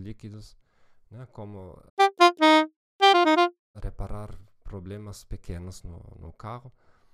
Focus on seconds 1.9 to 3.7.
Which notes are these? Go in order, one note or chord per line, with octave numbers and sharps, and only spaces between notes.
G4
F4
D#4
G4
F4
D#4
F4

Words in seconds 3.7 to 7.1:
reparar problemas pequenos no, no carro.